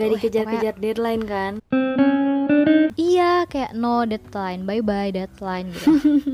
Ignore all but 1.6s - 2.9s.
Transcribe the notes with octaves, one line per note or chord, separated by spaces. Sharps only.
C4
C#4
D4
D#4